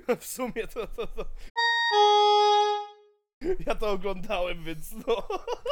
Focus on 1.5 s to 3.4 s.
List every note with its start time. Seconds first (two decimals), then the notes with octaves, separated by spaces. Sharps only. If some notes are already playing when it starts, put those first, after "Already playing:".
1.57 A#5
1.92 G#4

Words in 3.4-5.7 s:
ja to oglądałem, więc no,